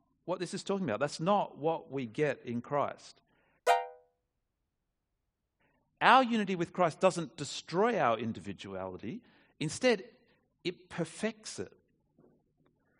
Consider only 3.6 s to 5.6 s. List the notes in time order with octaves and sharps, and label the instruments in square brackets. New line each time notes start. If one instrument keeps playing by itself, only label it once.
[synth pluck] B4 D#5 F5 G5 A#5